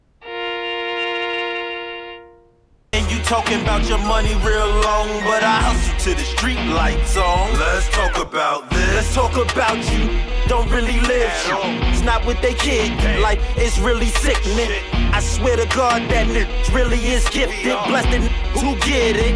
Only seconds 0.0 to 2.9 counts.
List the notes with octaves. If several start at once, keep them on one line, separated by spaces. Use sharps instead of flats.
F4 A#4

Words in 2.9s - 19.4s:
And you talking about your money real long, but I hustle to the street lights on. Let's talk about this. Let's talk about you. Don't really live. It's not what they kid. Like it's really sickening. I swear to God that nigga really is gifted. Blessed and who get it.